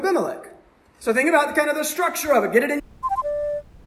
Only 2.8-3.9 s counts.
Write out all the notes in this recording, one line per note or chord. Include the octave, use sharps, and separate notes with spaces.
C6
G5
C6
D5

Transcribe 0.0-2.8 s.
Abimelech. So think about kind of the structure of it. Get it in